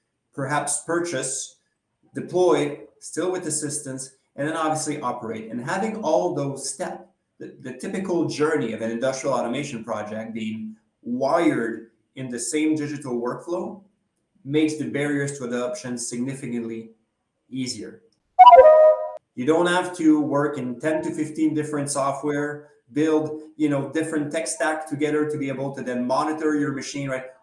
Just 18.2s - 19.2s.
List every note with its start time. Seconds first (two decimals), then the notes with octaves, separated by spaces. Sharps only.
18.39 F#5
18.45 B5
18.51 F5
18.56 C5
18.62 D#5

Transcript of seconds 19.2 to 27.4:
You don't have to work in 10 to 15 different software, build, you know, different tech stack together to be able to then monitor your machine, right?